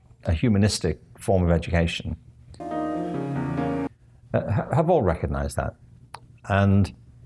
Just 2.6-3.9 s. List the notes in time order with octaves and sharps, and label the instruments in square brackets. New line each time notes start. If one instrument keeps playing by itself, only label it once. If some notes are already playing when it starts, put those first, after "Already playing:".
Already playing: [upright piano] E2 [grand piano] D4 D#4 F4
[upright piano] A#3 [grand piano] D#4
[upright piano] F3
C#3
E2
[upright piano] A#3 [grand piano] C#4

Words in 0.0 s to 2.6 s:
a humanistic form of education,